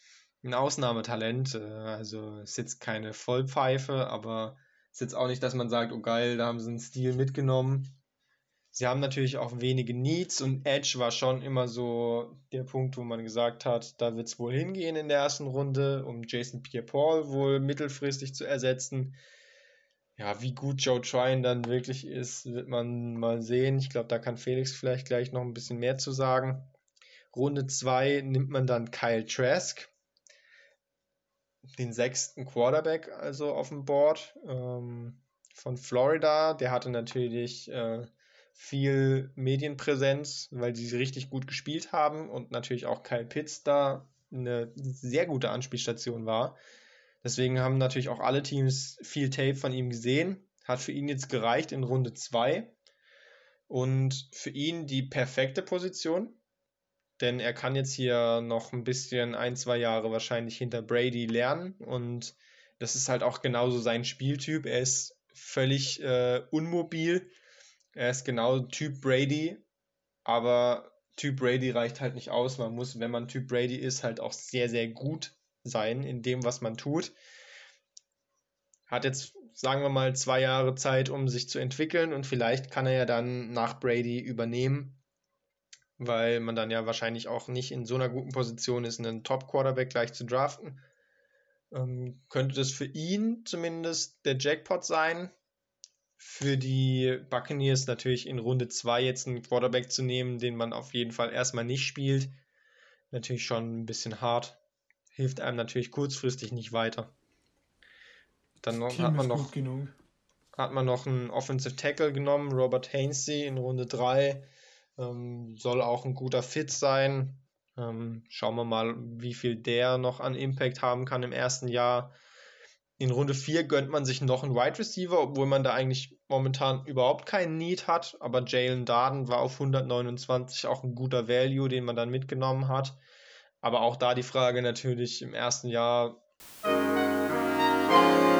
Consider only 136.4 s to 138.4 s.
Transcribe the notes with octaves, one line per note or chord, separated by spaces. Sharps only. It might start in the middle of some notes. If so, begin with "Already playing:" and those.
F#2 D#3 G#3 D#5
F#5
F#2 D#3 A#3
A#5
G#2 F3 A#3 C#4 F4 C6